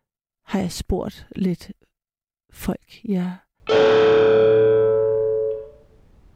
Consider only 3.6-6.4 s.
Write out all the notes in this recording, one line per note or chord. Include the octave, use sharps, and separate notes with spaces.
A4 C#5 D5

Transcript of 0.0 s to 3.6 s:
har jeg spurgt lidt folk, jeg